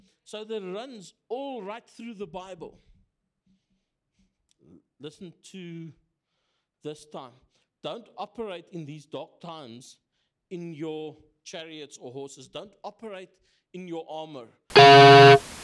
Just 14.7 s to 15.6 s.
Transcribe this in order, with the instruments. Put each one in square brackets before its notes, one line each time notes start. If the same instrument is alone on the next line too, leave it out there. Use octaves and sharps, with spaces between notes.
[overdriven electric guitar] G#4 F5